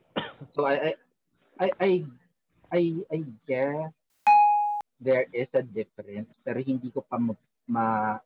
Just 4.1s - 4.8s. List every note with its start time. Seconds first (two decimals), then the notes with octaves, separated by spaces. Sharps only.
4.27 G#5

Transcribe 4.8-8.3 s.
there is a difference pero hindi ko pa ma, ma